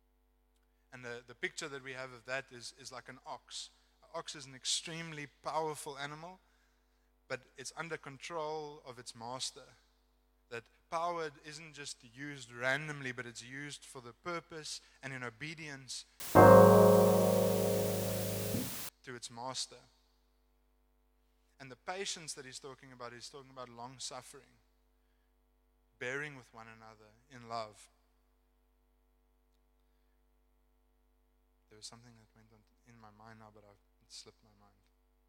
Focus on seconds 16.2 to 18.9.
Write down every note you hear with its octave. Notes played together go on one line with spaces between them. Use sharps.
G#1 G#2 F#3 C5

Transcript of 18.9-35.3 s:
to its master. And the patience that he's talking about, he's talking about long suffering, bearing with one another in love. There was something that went on in my mind now, but I've slipped my mind.